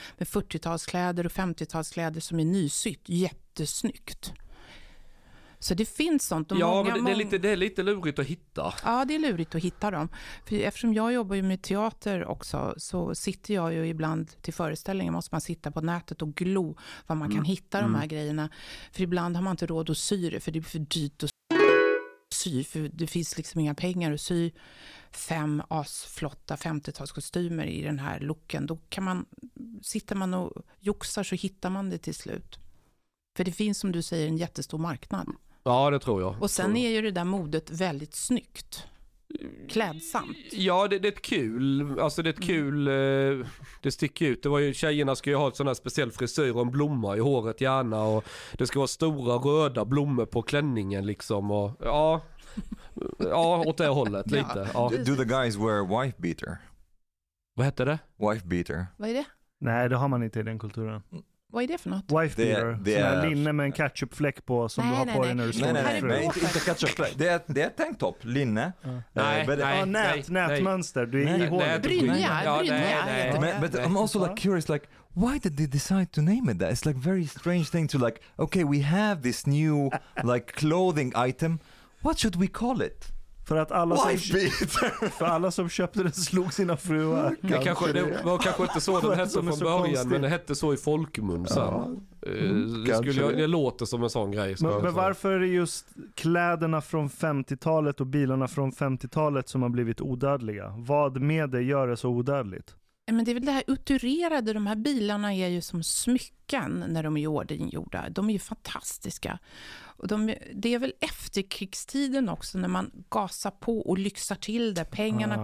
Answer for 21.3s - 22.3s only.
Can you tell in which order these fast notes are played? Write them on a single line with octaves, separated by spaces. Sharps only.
E4 F#4 G#4 C#5 B4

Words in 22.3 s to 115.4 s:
sy, för det finns liksom inga pengar att sy fem asflotta 50-talskostymer i den här looken. Då kan man, sitter man och joxar så hittar man det till slut. För det finns som du säger en jättestor marknad. Ja, det tror jag. Och sen är ju det där modet väldigt snyggt. Klädsamt. Ja, det, det är ett kul, alltså det är ett kul, eh, det sticker ut. Det var ju, tjejerna ska ju ha ett sån här speciell frisyr och en blomma i håret gärna och det ska vara stora röda blommor på klänningen liksom och ja, ja åt det hållet Ja. lite. Ja. Do the guys wear wife beater? Vad hette det? Wife beater. Vad är det? Nej, det har man inte i den kulturen. Vad är det för något? Wife Det- beater, det sån här är- linne med en ketchupfläck på som Nej, du har nej, på nej. dig när du slår Nej, nej, nej, inte, inte ketchup. Det är, det är tanktop, linne. Ja. Eh, Nej, but- nej. Ja, nät, nätmönster. Du är Nej, i nej, hålet. Brynja, Ja, brynja nej, nej. det. But, but I'm also like curious, like, why did they decide to name it that? It's like very strange thing to like, okay, we have this new like clothing item. What should we call it? För att alla som, för alla som köpte den slog sina fruar. Det, kanske, det var kanske inte så den hette från början konstigt. men det hette så i folkmun sen. Eh, det, kanske skulle, det. det låter som en sån grej. Men, men varför är det just kläderna från 50-talet och bilarna från 50-talet som har blivit odödliga? Vad med det gör det så odödligt? Men det är väl det här uturerade, de här bilarna är ju som smycken när de är i ordning gjorda. De är ju fantastiska. Och de, det är väl efterkrigstiden också när man gasar på och lyxar till det. Pengarna Ah.